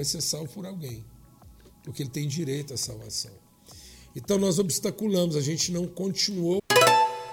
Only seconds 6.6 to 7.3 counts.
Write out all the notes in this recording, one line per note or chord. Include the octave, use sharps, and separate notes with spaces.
G#4
B4
E5
A5